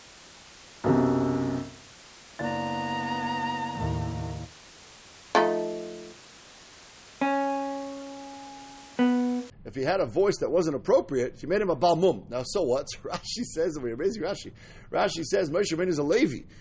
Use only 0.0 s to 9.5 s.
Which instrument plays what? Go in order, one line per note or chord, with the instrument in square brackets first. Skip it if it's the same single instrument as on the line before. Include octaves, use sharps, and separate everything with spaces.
[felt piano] B1 F#2 C3
[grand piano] F#1 D4 A6 [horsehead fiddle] B3 A#5
[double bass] D#2 A2
[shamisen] F3 A3 D#4
[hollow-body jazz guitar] C#4
B3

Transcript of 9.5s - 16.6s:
If he had a voice that wasn't appropriate, he made him a balmum. Now, so what? Rashi says, we're amazing Rashi. Rashi says Moshe Rabbeinu is a Levi.